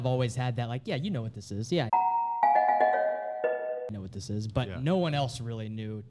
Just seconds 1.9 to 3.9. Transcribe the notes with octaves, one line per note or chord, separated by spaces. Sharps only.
F#5 A#5
F5 G#5
D#5 F#5
F5 G#5
D#5 F#5
C#5 F5
B4 D#5